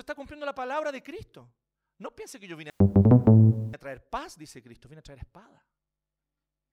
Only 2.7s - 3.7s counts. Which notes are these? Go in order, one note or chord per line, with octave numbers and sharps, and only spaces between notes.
G2
G2
A2
B2
A2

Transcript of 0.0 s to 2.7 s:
está cumpliendo la palabra de Cristo. No piense que yo vine